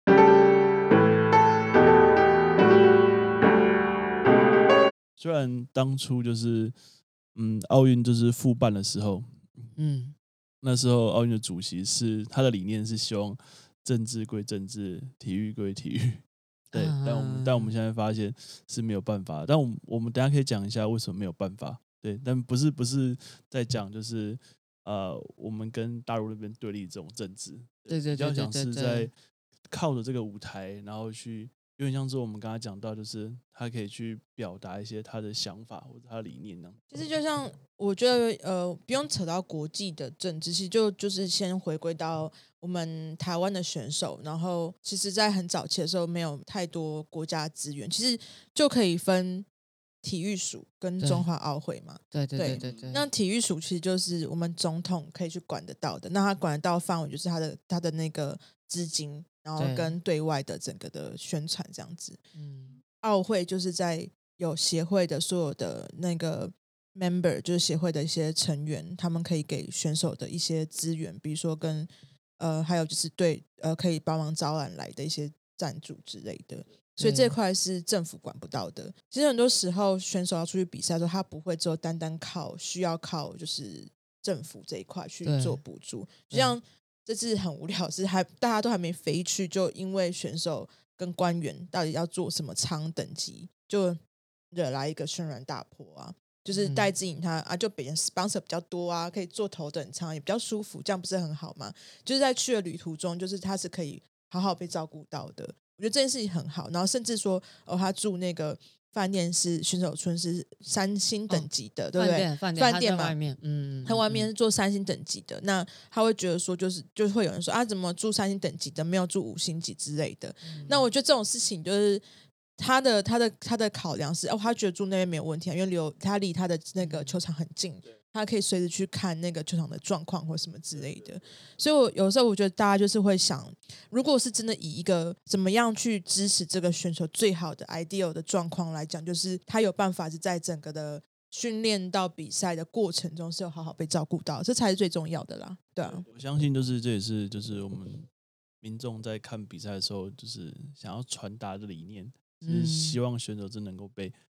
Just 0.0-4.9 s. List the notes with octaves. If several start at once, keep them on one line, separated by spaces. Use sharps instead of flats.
D2 C#3 G3 G4
A4
G4
A2 E3 A3 B4
A4
E2 B2 A3 G4
A4
G4
G4
A2 G3 F#4
G4
F#4
D2 D3 G3
C#2 B2 A3 G4
G4
C#5